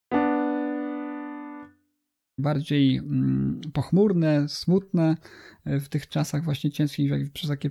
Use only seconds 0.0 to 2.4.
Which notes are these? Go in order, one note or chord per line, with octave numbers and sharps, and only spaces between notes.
B3 D4